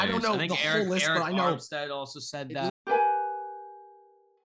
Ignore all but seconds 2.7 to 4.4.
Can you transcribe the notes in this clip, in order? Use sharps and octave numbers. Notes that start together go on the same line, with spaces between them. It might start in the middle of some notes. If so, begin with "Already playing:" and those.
G4 A#4 B4 G#5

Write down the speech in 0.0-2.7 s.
I don't know I the Eric, whole list, Eric but I know Armstead also said that.